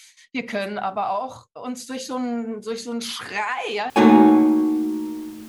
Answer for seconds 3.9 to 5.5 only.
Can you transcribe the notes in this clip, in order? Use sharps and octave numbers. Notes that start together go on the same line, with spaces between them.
A3 A#3 D#4 F#4 C#5 G#5